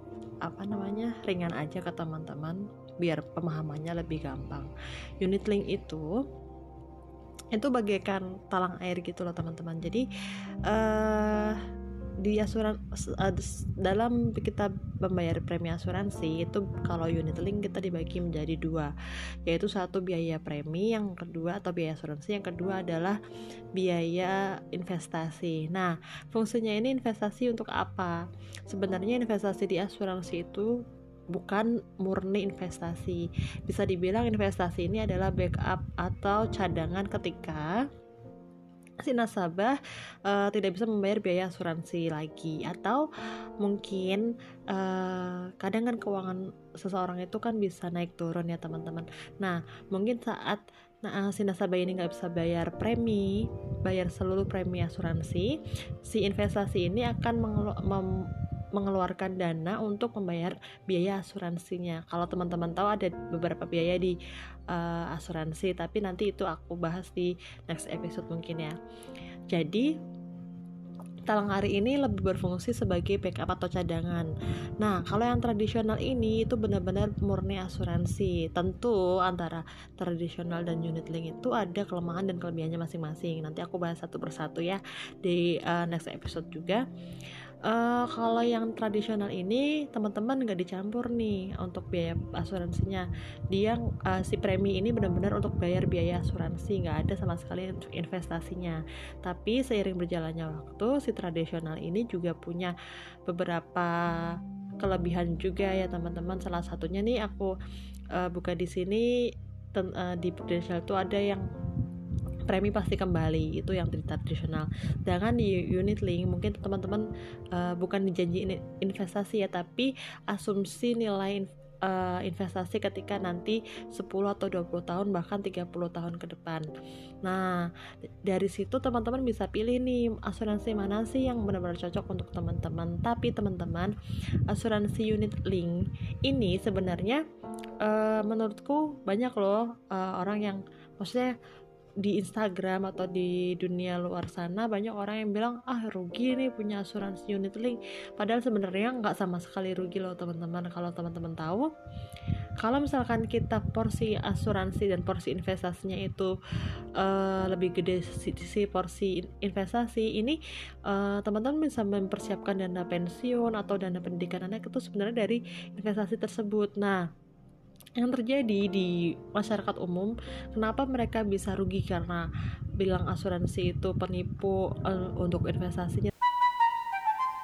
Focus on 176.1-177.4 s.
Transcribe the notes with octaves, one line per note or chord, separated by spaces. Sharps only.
B5
B5
A#5
G5
A5
C6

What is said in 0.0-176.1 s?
apa namanya ringan aja ke teman-teman biar pemahamannya lebih gampang. Unit link itu itu bagaikan talang air gitu loh teman-teman. Jadi uh, di asuran uh, dalam kita membayar premi asuransi itu kalau unit link kita dibagi menjadi dua. Yaitu satu biaya premi yang kedua atau biaya asuransi yang kedua adalah biaya investasi. Nah fungsinya ini investasi untuk apa? Sebenarnya investasi di asuransi itu bukan murni investasi. Bisa dibilang investasi ini adalah backup atau cadangan ketika si nasabah uh, tidak bisa membayar biaya asuransi lagi atau mungkin uh, kadang kan keuangan seseorang itu kan bisa naik turun ya teman-teman. Nah mungkin saat nah, si nasabah ini nggak bisa bayar premi, bayar seluruh premi asuransi, si investasi ini akan mengeluarkan dana untuk membayar biaya asuransinya. Kalau teman-teman tahu ada beberapa biaya di uh, asuransi, tapi nanti itu aku bahas di next episode mungkin ya. Jadi talang hari ini lebih berfungsi sebagai backup atau cadangan. Nah, kalau yang tradisional ini itu benar-benar murni asuransi. Tentu antara tradisional dan unit link itu ada kelemahan dan kelebihannya masing-masing. Nanti aku bahas satu persatu ya di uh, next episode juga. Uh, kalau yang tradisional ini teman-teman nggak dicampur nih untuk biaya asuransinya. Dia uh, si premi ini benar-benar untuk bayar biaya asuransi, nggak ada sama sekali untuk investasinya. Tapi seiring berjalannya waktu, si tradisional ini juga punya beberapa kelebihan juga ya teman-teman. Salah satunya nih aku uh, buka di sini di tradisional itu ada yang premi pasti kembali itu yang tradisional sedangkan di unit link mungkin teman-teman uh, bukan dijanji investasi ya tapi asumsi nilai uh, investasi ketika nanti 10 atau 20 tahun bahkan 30 tahun ke depan. Nah, dari situ teman-teman bisa pilih nih asuransi mana sih yang benar-benar cocok untuk teman-teman. Tapi teman-teman, asuransi unit link ini sebenarnya uh, menurutku banyak loh uh, orang yang maksudnya di Instagram atau di dunia luar sana banyak orang yang bilang ah rugi nih punya asuransi unit link. Padahal sebenarnya nggak sama sekali rugi loh teman-teman. Kalau teman-teman tahu kalau misalkan kita porsi asuransi dan porsi investasinya itu uh, lebih gede si, si porsi investasi ini uh, teman-teman bisa mempersiapkan dana pensiun atau dana pendidikan anak itu sebenarnya dari investasi tersebut. Nah yang terjadi di masyarakat umum kenapa mereka bisa rugi karena bilang asuransi itu penipu uh, untuk investasinya